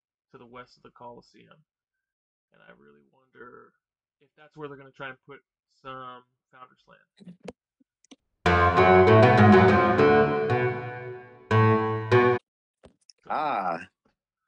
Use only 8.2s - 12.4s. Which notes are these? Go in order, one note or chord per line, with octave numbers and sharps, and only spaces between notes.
F2 F3
F#2 F#3
A2 A3
B2 B3
G#2 G#3
F#2 F#3
F2 F3
D2 D3
B2
A2
B2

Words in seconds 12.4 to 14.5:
So, Ah,